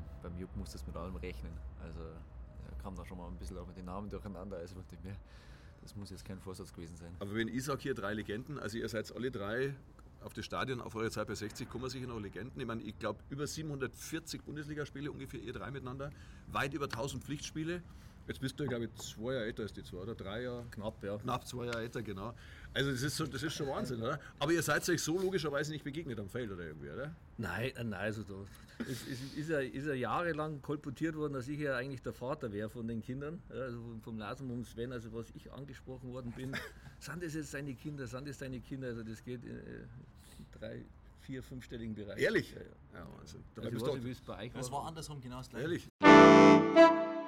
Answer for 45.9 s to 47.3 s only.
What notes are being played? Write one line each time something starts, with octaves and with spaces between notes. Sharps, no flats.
G2 E3 A3 D4
E4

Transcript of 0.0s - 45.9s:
beim Jupp muss das mit allem rechnen. Also kam da schon mal ein bisschen auch mit den Namen durcheinander. Also dachte mir, das muss jetzt kein Vorsatz gewesen sein. Aber wenn ich sage hier drei Legenden, also ihr seid alle drei auf das Stadion, auf eure Zeit bei 60 kommen sicher noch Legenden. Ich meine, ich glaube über 740 Bundesligaspiele ungefähr, ihr drei miteinander, weit über 1000 Pflichtspiele. Jetzt bist du, glaube ich, zwei Jahre älter als die zwei, oder? Drei Jahre? Knapp, ja. Knapp zwei Jahre älter, genau. Also das ist, so, das ist schon Wahnsinn, oder? Aber ihr seid euch so logischerweise nicht begegnet am Feld, oder irgendwie, oder? Nein, nein, also da, es, es ist, ja, ist ja jahrelang kolportiert worden, dass ich ja eigentlich der Vater wäre von den Kindern, also vom Lasum und Sven, also was ich angesprochen worden bin. sind das jetzt deine Kinder, sind das deine Kinder? Also das geht in, äh, drei, vier, fünfstelligen Bereich. Ehrlich? Ja, ja. ja also, also ich weiß bei euch war. Das war andersrum genau das gleiche. Ehrlich?